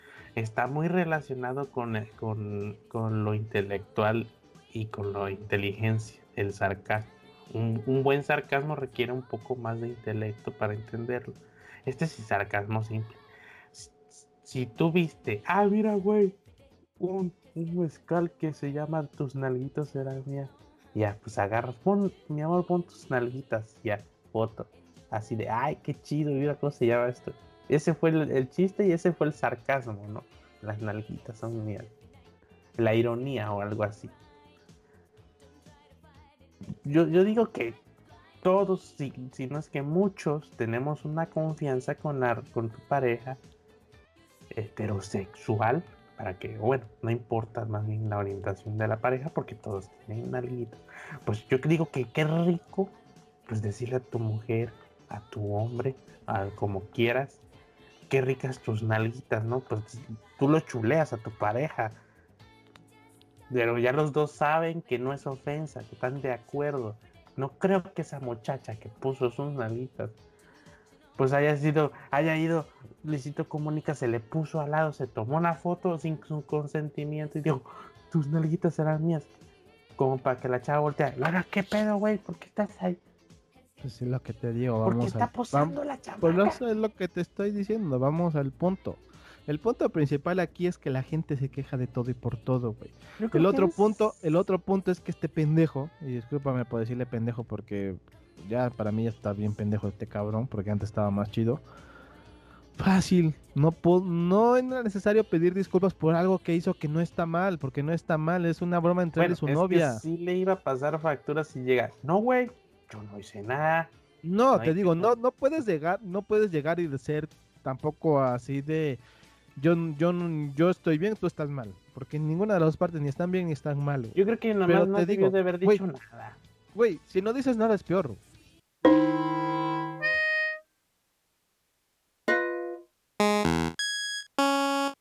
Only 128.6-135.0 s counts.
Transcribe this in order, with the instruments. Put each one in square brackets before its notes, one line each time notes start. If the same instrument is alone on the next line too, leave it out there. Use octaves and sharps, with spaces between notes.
[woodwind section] D#3 E4 [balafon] D#4 [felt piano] C5
[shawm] D#5
[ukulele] F4 B4 D#5
[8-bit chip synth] G#3
E2
G#6
C#4